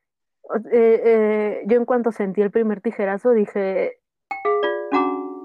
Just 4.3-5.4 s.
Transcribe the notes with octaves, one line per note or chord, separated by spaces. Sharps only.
G5
G#4 F5
F4 D5
C#4 D4 F#4 F#5 A#5 D6